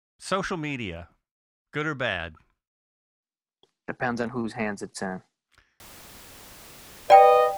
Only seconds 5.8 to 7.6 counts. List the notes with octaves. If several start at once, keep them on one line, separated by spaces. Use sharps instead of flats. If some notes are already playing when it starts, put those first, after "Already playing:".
B4 D5 D#5 G5